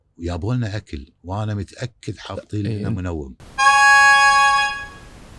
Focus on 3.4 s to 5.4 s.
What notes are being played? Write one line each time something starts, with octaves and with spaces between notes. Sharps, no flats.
C#5 G#5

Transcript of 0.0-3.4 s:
ويابوا لنا أكل وأنا متأكد حاطين لنا إيه. منوم.